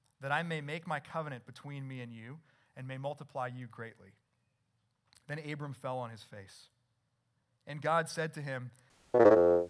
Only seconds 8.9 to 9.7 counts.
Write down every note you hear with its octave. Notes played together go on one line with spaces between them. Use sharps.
B2
A#2
G#2
A2
F2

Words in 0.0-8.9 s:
that I may make my covenant between me and you and may multiply you greatly. Then Abram fell on his face. And God said to him,